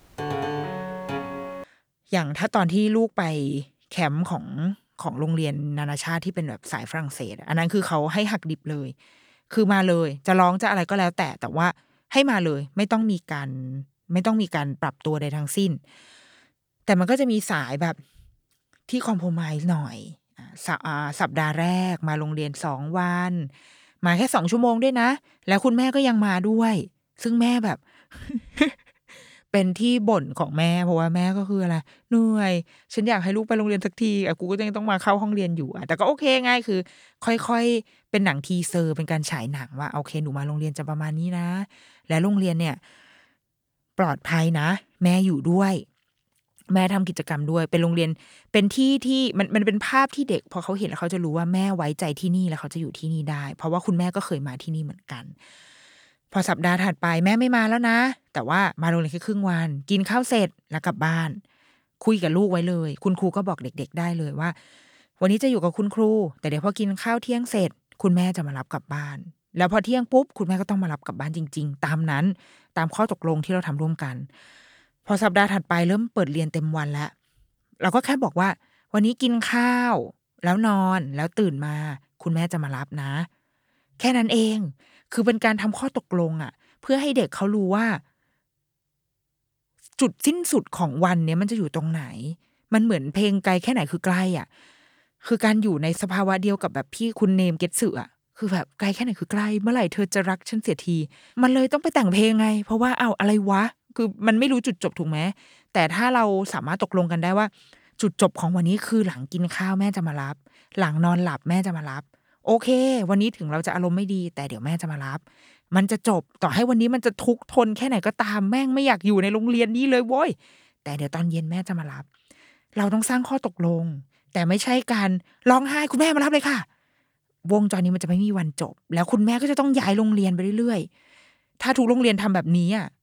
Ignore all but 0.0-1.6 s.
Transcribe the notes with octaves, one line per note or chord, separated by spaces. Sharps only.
D3 F#4
C#3
D3
F#3
C#3 C#4